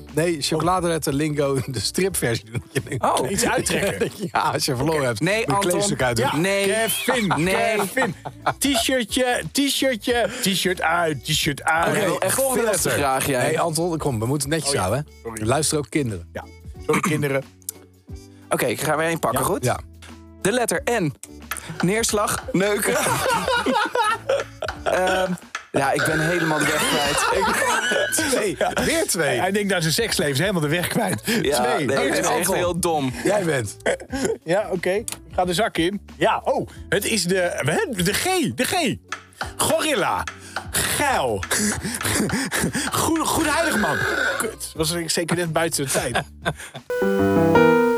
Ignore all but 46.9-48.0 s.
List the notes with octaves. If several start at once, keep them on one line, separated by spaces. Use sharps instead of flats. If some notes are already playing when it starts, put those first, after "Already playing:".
Already playing: B4
G3
G2
E3
B3 A#4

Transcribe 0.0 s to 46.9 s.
nee, chocoladeletter lingo in de stripversie doen. Oh, Iets uittrekken. ja, als je verloren hebt. Nee, Anton. uit. Ja. nee. Kevin. Nee. Kevin. T-shirtje. T-shirtje. T-shirt uit. T-shirt uit. Oké, wil echt volgende veel letter. te graag, jij. Nee, Anton, kom, we moeten het netjes Oh ja, houden. sorry. Er luisteren ook kinderen. Ja. Sorry, kinderen. Oké, ik ga weer één pakken, Ja. goed? Ja. De letter N. Neerslag, neuken. Ehm, ja, ik ben helemaal de weg kwijt. Ik, Twee. Weer twee. Hij denkt dat zijn seksleven is helemaal de weg kwijt. ja, Twee. nee, het is echt heel dom. Jij bent. Ja, oké. Ik ga de zak in. Ja, oh. Het is de... hè, De G. De G. Gorilla. Geil. Goed, goed heilig man. Kut. Was ik zeker net buiten de tijd.